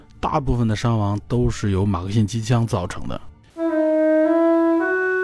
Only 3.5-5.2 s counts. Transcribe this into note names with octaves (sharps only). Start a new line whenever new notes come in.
E4
D#4
E4
F#4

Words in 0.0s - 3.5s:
大部分的伤亡都是由马克沁机枪造成的。